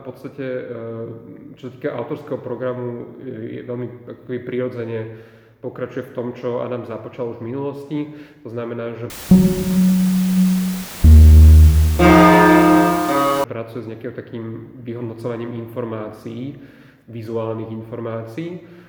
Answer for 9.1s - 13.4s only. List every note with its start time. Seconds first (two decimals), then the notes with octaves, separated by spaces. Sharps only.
9.31 F#3
11.04 D#2
11.99 G#2 D#3 F3
13.09 C#3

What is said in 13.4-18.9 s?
pracuje s nejakým takým vyhodnocovaním informácií, vizuálnych informácií